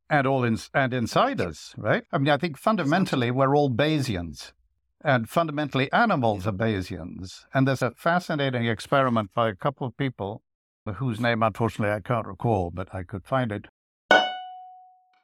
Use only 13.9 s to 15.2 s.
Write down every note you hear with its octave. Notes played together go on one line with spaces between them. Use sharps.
F#5